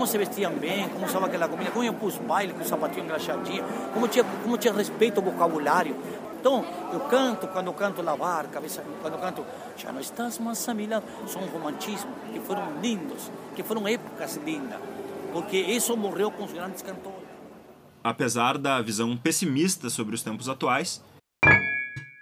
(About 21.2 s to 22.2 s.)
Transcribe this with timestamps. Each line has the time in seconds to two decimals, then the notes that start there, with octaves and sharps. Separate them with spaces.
21.43 D7
21.47 G#6
21.51 C#7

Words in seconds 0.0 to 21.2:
se vestiam bem, como usava aquela comida, como ia para os bailes com o sapatinho engraxadinho, como tinha, como tinha respeito ao vocabulário. Então, eu canto, quando eu canto Lavar, cabeça, quando eu canto Já não estás mais a mi lado, são romantismos que foram lindos, que foram épocas lindas, porque isso morreu com os grandes cantores. Apesar da visão pessimista sobre os tempos atuais,